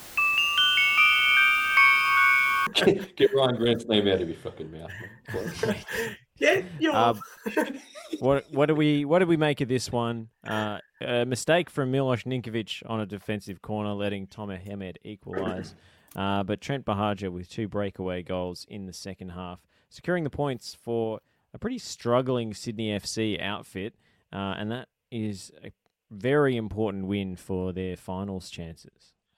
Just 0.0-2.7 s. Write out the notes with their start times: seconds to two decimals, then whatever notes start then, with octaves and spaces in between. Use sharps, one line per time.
0.17 D6 E7
0.38 F7
0.58 F#6 G7
0.77 C#7
0.98 D#6 D7
1.37 G6
1.77 C#6 C#7
2.17 F#6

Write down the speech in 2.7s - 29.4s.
Get Ryan Grant's name out of your fucking mouth. yeah, you Um, what what do we what do we make of this one? Uh, a mistake from Milos Ninkovic on a defensive corner, letting Tomer Hemed equalise. Uh, but Trent Buhagiar with two breakaway goals in the second half, securing the points for a pretty struggling Sydney FC outfit, uh, and that is a very important win for their finals chances.